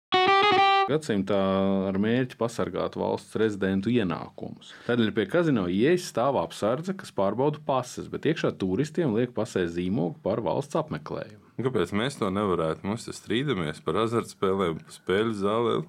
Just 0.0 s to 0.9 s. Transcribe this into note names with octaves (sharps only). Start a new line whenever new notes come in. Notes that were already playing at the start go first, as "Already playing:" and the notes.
F#4
G4
G#4
F#4
G4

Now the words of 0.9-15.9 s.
gadsimtā ar mērķi pasargāt valsts rezidentu ienākumus. Tādēļ pie kazino ieejas stāv apsardze, kas pārbauda pases, bet iekšā turistiem liek pasē zīmogu par valsts apmeklējumu. Kāpēc mēs to nevarētu? Mēs strīdamies par azartspēlēm, spēļu zālē.